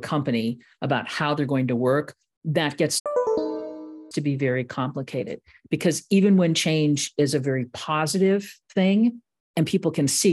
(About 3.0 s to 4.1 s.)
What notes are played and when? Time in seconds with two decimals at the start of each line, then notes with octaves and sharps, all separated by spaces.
3.06 D5
3.16 B4
3.27 A4
3.37 D#4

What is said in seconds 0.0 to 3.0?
company about how they're going to work that gets